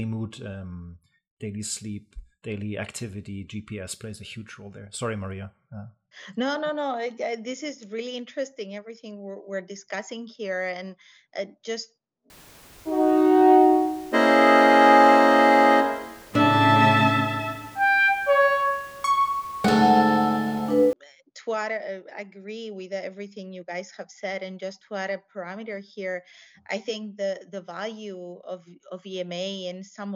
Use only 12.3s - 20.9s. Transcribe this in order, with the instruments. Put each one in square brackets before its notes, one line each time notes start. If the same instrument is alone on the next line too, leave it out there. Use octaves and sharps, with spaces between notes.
[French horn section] D#4 F#4
[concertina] A#3 C#4 E4 G#4 C5 D#5
[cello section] A2 C#3 [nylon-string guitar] D4 [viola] E5 A5
[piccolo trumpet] G5
C#5
[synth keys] C#6
[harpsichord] D2 G#2 [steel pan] G#3 [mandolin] A4 F#5
[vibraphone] D4 B4